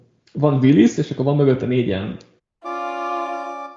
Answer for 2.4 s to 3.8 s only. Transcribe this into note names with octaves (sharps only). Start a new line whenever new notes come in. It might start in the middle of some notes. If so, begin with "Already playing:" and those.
C#4 F4 D5 D6